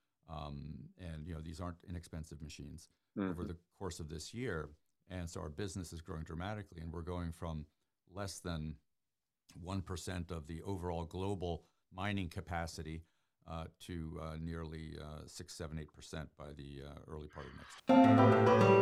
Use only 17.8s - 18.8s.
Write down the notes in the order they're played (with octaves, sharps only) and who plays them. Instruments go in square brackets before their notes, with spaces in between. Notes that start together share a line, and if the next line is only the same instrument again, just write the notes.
[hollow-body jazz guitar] C4 [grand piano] F5 A5
[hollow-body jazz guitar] A2
[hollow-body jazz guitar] A2 [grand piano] G4 B4
[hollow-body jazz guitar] A2
[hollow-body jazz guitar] A2 [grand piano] G4 B4
[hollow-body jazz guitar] G3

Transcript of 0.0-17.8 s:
Um, and you know, these aren't inexpensive machines mm-hmm. over the course of this year. And so our business is growing dramatically, and we're going from less than 1% of the overall global mining capacity uh, to uh, nearly uh, 6, 7, 8% by the uh, early part of next